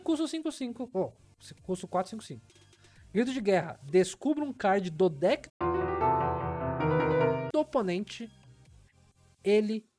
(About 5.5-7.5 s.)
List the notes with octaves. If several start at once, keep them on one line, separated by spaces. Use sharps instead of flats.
E2 F4
F#4
E2
G4
C3 A4
E2
E2
C3
D#3 A#4
B4
D#3 A#4
B4
C3 A#4